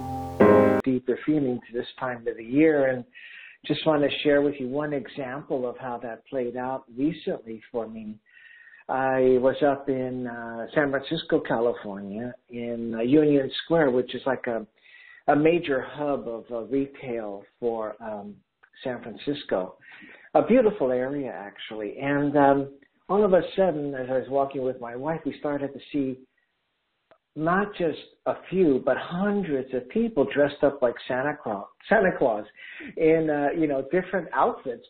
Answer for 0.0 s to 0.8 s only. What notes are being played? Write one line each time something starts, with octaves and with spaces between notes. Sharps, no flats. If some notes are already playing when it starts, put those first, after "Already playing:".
Already playing: F2 C3
G#2 G3 C4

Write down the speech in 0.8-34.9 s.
deeper feelings this time of the year. And just want to share with you one example of how that played out recently for me. I was up in uh, San Francisco, California, in uh, Union Square, which is like a a major hub of uh, retail for um, San Francisco. A beautiful area, actually. And um, all of a sudden, as I was walking with my wife, we started to see not just a few, but hundreds of people dressed up like Santa Claus, Santa Claus, in uh, you know different outfits.